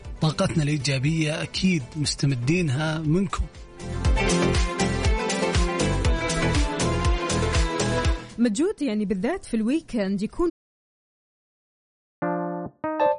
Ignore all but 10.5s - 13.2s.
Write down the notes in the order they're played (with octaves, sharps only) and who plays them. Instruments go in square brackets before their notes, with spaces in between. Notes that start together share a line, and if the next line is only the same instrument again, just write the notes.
[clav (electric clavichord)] F3 D4
D#4
[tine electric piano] C5 D5 A5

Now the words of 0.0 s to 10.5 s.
طاقتنا الإيجابية أكيد مستمدينها منكم. مجود يعني بالذات في الويكند يكون